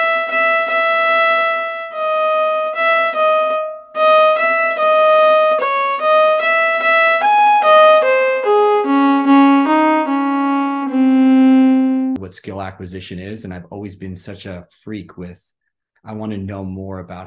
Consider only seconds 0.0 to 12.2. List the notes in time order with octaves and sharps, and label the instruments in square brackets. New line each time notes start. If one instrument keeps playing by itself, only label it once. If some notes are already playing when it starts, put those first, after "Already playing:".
Already playing: [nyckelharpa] E5
E5
E5
D#5
E5
D#5
D#5
E5
D#5
C#5
D#5
E5
E5
G#5
D#5
C5
G#4
C#4
C#4
D#4
C#4
C4